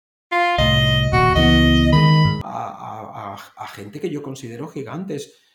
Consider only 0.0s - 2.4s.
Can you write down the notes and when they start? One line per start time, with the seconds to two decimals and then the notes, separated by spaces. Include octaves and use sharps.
0.32 F4
0.58 C2 A2 D#5
1.13 D#1 A#2 F#4
1.35 C#2 E3 B3 D#5
1.93 D#3 G#3 B5
2.25 G#2